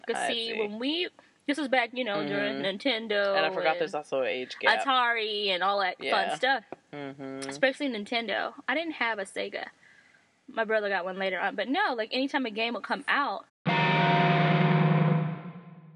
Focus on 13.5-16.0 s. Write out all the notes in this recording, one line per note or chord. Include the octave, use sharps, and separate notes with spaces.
D#3 F3 F#3 F5 A5 A#5